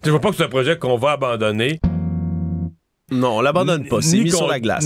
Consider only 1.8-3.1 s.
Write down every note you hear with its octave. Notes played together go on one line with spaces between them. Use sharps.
F2 E3 F#3 A#3